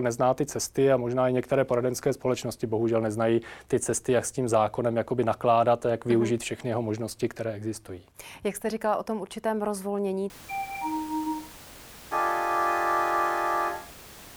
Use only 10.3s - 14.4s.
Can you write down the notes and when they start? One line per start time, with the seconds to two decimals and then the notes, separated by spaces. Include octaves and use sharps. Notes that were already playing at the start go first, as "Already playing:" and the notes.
10.49 G5
10.82 D#4
12.12 D4 F4 G4 A4 D#5 G#5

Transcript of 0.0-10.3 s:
nezná ty cesty a možná i některé poradenské společnosti bohužel neznají ty cesty, jak s tím zákonem jakoby nakládat a jak mhm. využít všechny jeho možnosti, které existují. Jak jste říkala o tom určitém rozvolnění